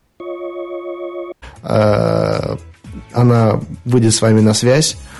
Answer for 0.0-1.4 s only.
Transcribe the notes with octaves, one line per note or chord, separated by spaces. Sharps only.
F4 C#5 D#5 C#6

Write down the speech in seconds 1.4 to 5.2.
Э, она выйдет с вами на связь.